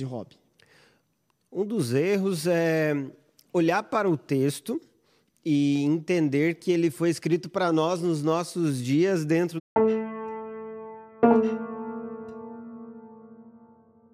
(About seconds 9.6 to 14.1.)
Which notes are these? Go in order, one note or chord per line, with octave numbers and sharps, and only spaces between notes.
A3
A#3
A3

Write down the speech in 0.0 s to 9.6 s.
Rob? Um dos erros é olhar para o texto e entender que ele foi escrito para nós nos nossos dias dentro